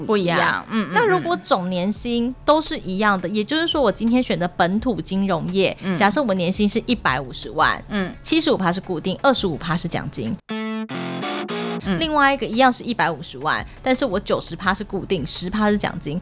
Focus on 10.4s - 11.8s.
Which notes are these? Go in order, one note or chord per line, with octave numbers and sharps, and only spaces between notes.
A3
C3 F3
G#3 D4 F4 F#4 D5 F#5
F3 A#3 G#4